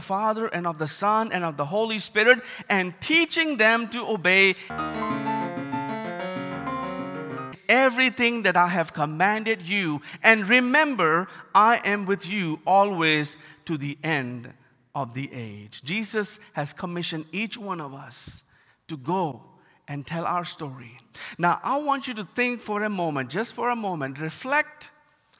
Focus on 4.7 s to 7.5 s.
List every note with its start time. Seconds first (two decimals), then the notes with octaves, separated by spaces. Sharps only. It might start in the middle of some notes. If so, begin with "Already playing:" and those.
Already playing: D#2
4.78 D#4 D#6
4.94 A3
5.02 C6
5.10 C#3
5.25 A3 A5
5.41 F3
5.57 C#3
5.72 C#3 A5
5.89 A3
6.04 F3
6.19 F#3
6.36 C#3
6.51 D#2
6.67 C4 C6
6.83 F#3
6.99 C#3
7.15 D#3
7.30 C3
7.37 D#6